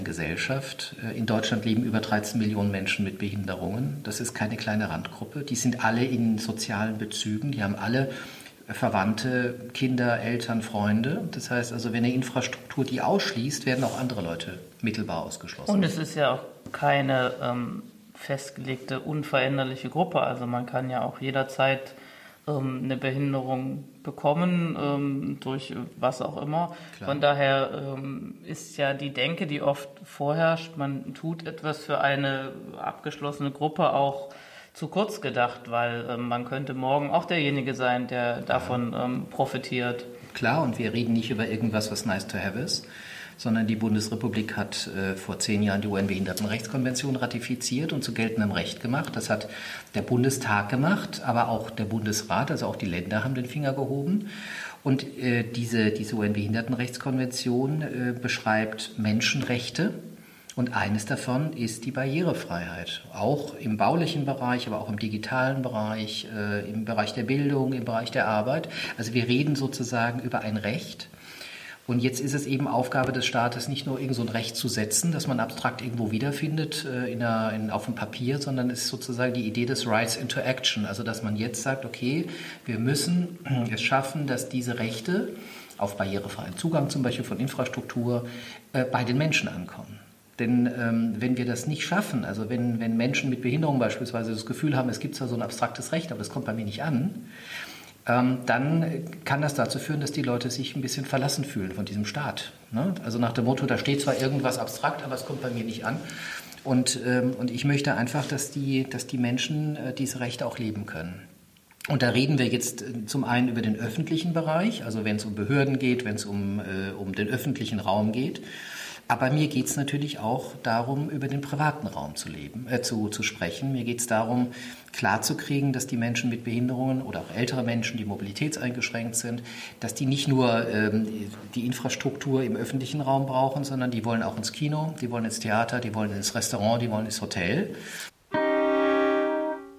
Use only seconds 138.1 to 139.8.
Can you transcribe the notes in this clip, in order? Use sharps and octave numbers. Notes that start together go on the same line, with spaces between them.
C#4 D#4 G4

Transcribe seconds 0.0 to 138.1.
Gesellschaft. Äh, in Deutschland leben über 13 Millionen Menschen mit Behinderungen. Das ist keine kleine Randgruppe. Die sind alle in sozialen Bezügen. Die haben alle Verwandte, Kinder, Eltern, Freunde. Das heißt also, wenn eine Infrastruktur die ausschließt, werden auch andere Leute mittelbar ausgeschlossen. Und es ist ja auch keine ähm, festgelegte, unveränderliche Gruppe. Also man kann ja auch jederzeit ähm, eine Behinderung bekommen, ähm, durch was auch immer. Klar. Von daher ähm, ist ja die Denke, die oft vorherrscht, man tut etwas für eine abgeschlossene Gruppe auch zu kurz gedacht, weil ähm, man könnte morgen auch derjenige sein, der davon ähm, profitiert. Klar, und wir reden nicht über irgendwas, was nice to have ist, sondern die Bundesrepublik hat äh, vor zehn Jahren die UN-Behindertenrechtskonvention ratifiziert und zu geltendem Recht gemacht. Das hat der Bundestag gemacht, aber auch der Bundesrat, also auch die Länder haben den Finger gehoben. Und äh, diese, diese UN-Behindertenrechtskonvention äh, beschreibt Menschenrechte und eines davon ist die Barrierefreiheit. Auch im baulichen Bereich, aber auch im digitalen Bereich, äh, im Bereich der Bildung, im Bereich der Arbeit. Also wir reden sozusagen über ein Recht. Und jetzt ist es eben Aufgabe des Staates, nicht nur irgend so ein Recht zu setzen, das man abstrakt irgendwo wiederfindet äh, in einer, in, auf dem Papier, sondern es ist sozusagen die Idee des Rights into Action. Also dass man jetzt sagt, okay, wir müssen es schaffen, dass diese Rechte auf barrierefreien Zugang zum Beispiel von Infrastruktur äh, bei den Menschen ankommen. Denn ähm, wenn wir das nicht schaffen, also wenn, wenn Menschen mit Behinderung beispielsweise das Gefühl haben, es gibt zwar so ein abstraktes Recht, aber es kommt bei mir nicht an, ähm, dann kann das dazu führen, dass die Leute sich ein bisschen verlassen fühlen von diesem Staat. Ne? Also nach dem Motto, da steht zwar irgendwas abstrakt, aber es kommt bei mir nicht an. Und, ähm, und ich möchte einfach, dass die, dass die Menschen äh, diese Rechte auch leben können. Und da reden wir jetzt äh, zum einen über den öffentlichen Bereich, also wenn es um Behörden geht, wenn es um, äh, um den öffentlichen Raum geht. Aber mir geht es natürlich auch darum, über den privaten Raum zu leben, äh, zu, zu sprechen. Mir geht es darum, klarzukriegen, dass die Menschen mit Behinderungen oder auch ältere Menschen, die mobilitätseingeschränkt sind, dass die nicht nur ähm, die Infrastruktur im öffentlichen Raum brauchen, sondern die wollen auch ins Kino, die wollen ins Theater, die wollen ins Restaurant, die wollen ins Hotel.